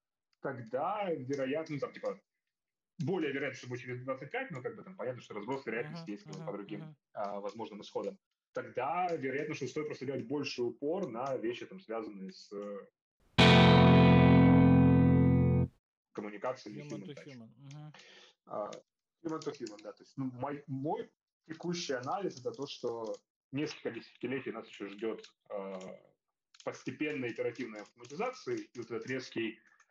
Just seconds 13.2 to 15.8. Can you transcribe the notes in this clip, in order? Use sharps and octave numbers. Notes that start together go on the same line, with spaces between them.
F2 C3 A3 B3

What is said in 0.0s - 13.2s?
тогда вероятно, там, типа, более вероятно, что будет через 25, но как бы там понятно, что разброс вероятности Мгм, есть мгм, по другим мгм. а, возможным исходам. Тогда вероятно, что стоит просто делать больше упор на вещи, там, связанные с э,